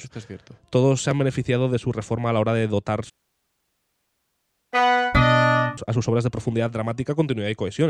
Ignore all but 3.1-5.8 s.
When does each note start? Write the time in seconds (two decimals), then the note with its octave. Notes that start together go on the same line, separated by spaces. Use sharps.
4.74 B3 B4 F#5
5.15 B2 D4 D#5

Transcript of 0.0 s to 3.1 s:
esto es cierto todos se han beneficiado de su reforma a la hora de dotar